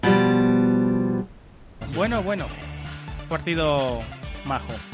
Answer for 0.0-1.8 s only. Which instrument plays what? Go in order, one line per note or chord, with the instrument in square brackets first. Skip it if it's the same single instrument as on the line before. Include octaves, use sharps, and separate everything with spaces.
[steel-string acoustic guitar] B2 F3 G3